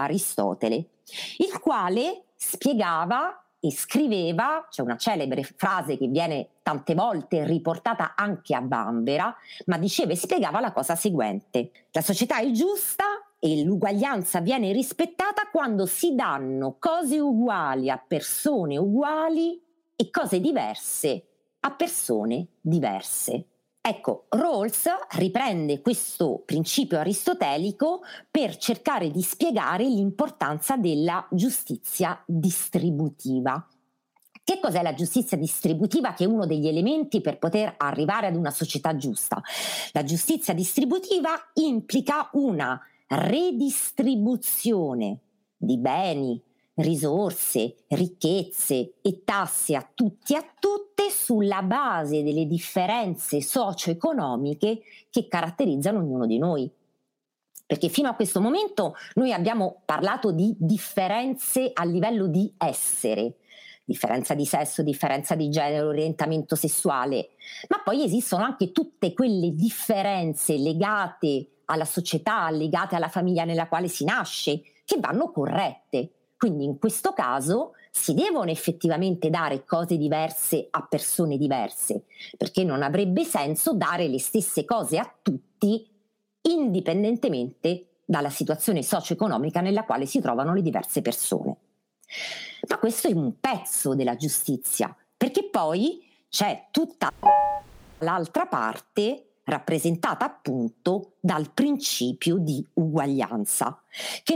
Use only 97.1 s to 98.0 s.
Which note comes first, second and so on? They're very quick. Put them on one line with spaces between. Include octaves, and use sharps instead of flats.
B5 G#5 D5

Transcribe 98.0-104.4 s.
l'altra parte rappresentata appunto dal principio di uguaglianza, che